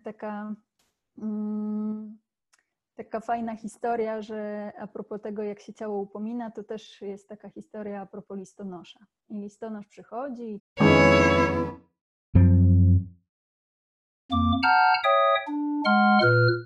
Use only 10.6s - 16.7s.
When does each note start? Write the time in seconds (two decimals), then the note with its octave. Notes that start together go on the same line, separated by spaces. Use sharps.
10.80 F2 D#3 G#3 B3 C#4 E4 C#5
12.35 F#2 F3 C4
14.32 F2 A#3 D6
14.63 F#5 A5 A#5 F6 G6
15.04 C#5 E5 G5 D#6
15.47 D4
15.85 G#3 F#5 C6 F6
16.22 A#2 B4 F6